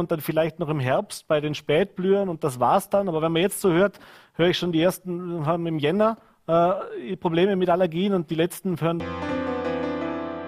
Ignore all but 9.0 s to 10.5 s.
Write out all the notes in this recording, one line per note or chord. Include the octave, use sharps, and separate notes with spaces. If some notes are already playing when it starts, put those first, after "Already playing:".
Already playing: F2 E3 C4
D4
F2 C4
B3
E3 C4
D4
E3 E4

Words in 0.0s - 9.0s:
und dann vielleicht noch im Herbst bei den Spätblühern und das war's dann. Aber wenn man jetzt so hört, höre ich schon die ersten haben im Jänner äh, Probleme mit Allergien und die letzten fangen